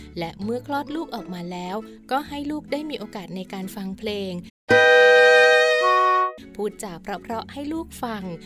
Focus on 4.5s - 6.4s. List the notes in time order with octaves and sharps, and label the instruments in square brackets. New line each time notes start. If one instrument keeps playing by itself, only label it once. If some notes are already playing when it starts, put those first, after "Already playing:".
[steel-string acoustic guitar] B4 [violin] D#5 [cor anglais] G5
[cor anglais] F#4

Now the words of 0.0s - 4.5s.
และเมื่อคลอดลูกออกมาแล้วก็ให้ลูกได้มีโอกาสในการฟังเพลง